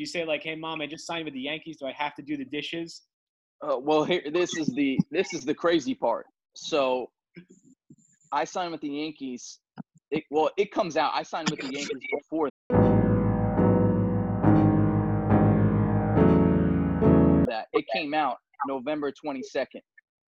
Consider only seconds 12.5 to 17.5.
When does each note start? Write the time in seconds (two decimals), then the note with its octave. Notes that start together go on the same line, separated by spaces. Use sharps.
12.70 A1 G#2 F#3 B3
13.57 A1 G#2 F#3 B3
14.43 A1 G#2 D#3
15.30 A1 G#2 D#3
16.15 E2 C#3 F#3 A3
17.02 E2 C#3 F#3 A3